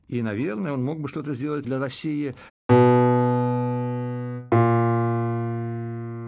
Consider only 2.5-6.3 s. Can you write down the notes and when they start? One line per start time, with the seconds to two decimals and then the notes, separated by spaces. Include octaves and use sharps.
2.69 B2
4.52 A#2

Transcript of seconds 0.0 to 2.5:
И, наверное, он мог бы что-то сделать для России